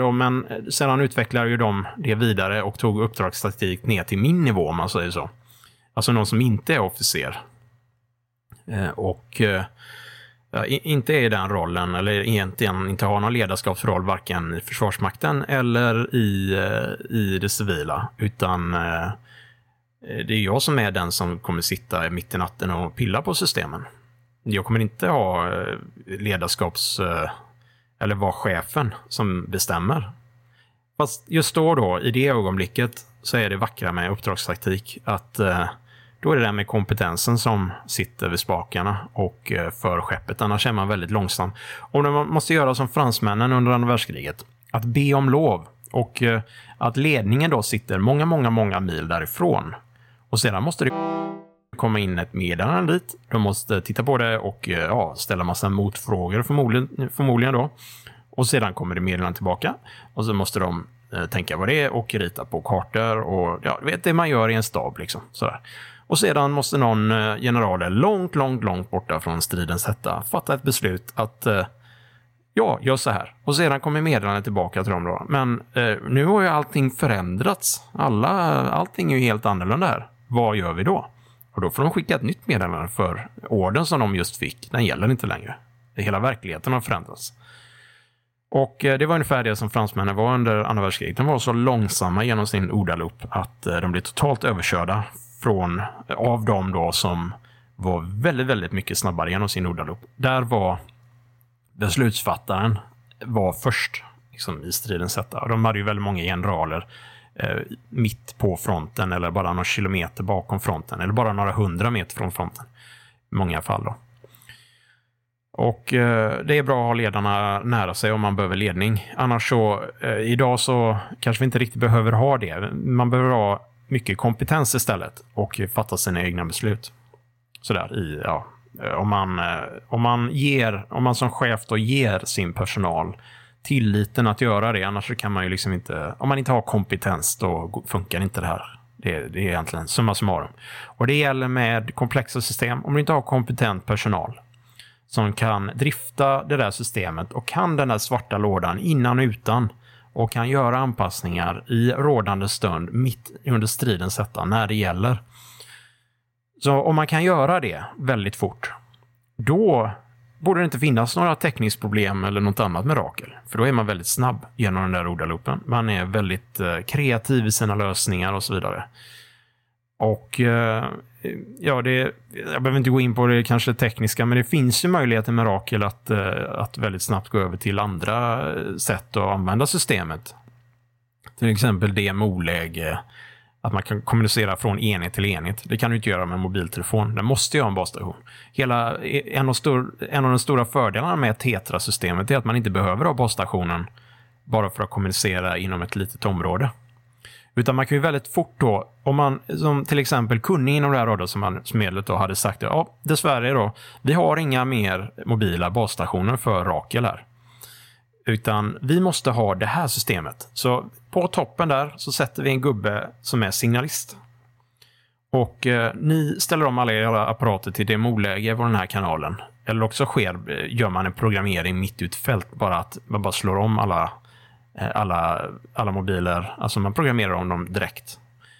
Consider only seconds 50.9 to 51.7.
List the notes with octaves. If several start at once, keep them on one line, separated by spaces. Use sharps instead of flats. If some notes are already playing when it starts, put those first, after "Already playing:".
Already playing: E3 G3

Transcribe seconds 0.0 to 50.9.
Då, men sedan utvecklade ju de det vidare och tog uppdragstaktik ner till min nivå, om man säger så. Alltså någon som inte är officer. Och inte är i den rollen, eller egentligen inte har någon ledarskapsroll varken i Försvarsmakten eller i, eh, i det civila. Utan eh, eh, det är jag som är den som kommer sitta mitt i natten och pilla på systemen. Jag kommer inte ha ledarskaps... eller vara chefen som bestämmer. Fast just då, då, i det ögonblicket, så är det vackra med uppdragstaktik att då är det där med kompetensen som sitter vid spakarna och eh, för skeppet. Annars är man väldigt långsam. Och man måste göra som fransmännen under andra världskriget. Att be om lov. Och eh, att ledningen då sitter många, många, många mil därifrån. Och sedan måste det